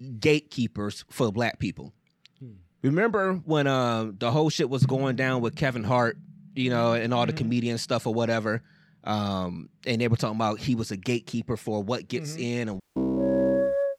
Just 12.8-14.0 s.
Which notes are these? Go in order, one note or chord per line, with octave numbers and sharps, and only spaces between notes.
C2
C#5